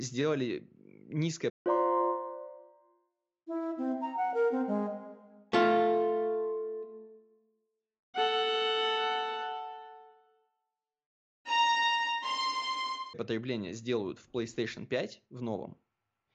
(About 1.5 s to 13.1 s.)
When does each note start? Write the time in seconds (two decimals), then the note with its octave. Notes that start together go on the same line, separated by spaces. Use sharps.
1.66 F4 C5 D5 A#5 C6
3.48 E4
3.78 C4
4.01 A#5
4.17 F#5
4.34 A#4
4.52 C4
4.67 G#3
5.53 A3 F4
8.15 A4 F#5
11.48 A#5
12.25 C6